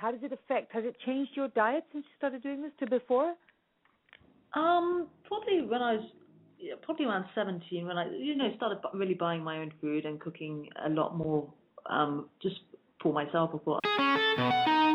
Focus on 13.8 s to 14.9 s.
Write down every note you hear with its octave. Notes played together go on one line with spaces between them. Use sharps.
G#4
C#4
A4
B2
F#5
D#4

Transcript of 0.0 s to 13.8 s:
How does it affect? Has it changed your diet since you started doing this to before? Um, probably when I was probably around 17 when I you know started really buying my own food and cooking a lot more um just for myself or for